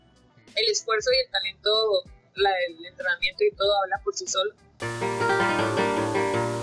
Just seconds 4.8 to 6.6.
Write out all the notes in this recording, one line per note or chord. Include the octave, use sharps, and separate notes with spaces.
A#2 D5
G3 A#3
A#2 A#4
G4
G3 A#3 F4
D#4
A2 D4
G3 A#3 D4
A2
G3 A#3
A#2